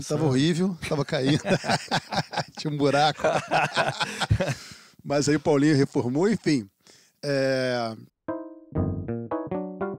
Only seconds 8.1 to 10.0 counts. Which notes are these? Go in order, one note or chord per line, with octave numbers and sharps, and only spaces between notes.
D#4 E4 C5
G1 F2 D#3
A#2
D#4 E4 B4 C#5 G#5
F#3 D4
G3 F4 F#4 F5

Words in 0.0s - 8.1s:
O chão tava horrível, tava caindo. tinha um buraco. Mas aí o Paulinho reformou, enfim. É,